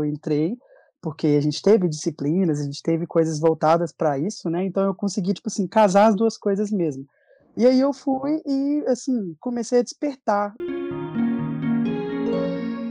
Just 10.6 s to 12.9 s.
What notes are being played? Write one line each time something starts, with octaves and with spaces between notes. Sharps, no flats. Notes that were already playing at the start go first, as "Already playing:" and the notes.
Already playing: F4
C#4
D#3
A#3 C#4
D#3
A#3 C#4
F3 G#4
A#3 C#4
A#4
F3 C#5
A#3 C#4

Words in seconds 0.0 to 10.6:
entrei, porque a gente teve disciplinas, a gente teve coisas voltadas para isso, né? Então eu consegui, tipo assim, casar as duas coisas mesmo. E aí eu fui e, assim, comecei a despertar.